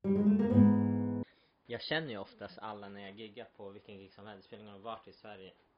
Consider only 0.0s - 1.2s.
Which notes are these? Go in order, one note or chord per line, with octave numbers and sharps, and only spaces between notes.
G3
G#3
A3
A#3
G#2 E3 B3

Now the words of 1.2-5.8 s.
jag känner ju oftast alla när jag giggar på vilken gig som helst. Det spelar ingen roll vart i Sverige.